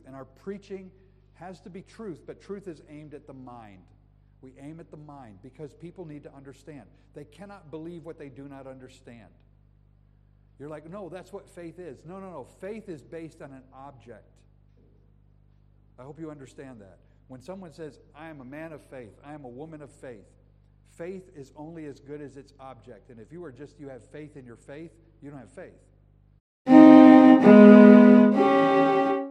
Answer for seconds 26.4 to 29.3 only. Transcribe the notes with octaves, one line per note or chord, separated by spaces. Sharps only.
C4 D#4
G#3 B3
C#4 G4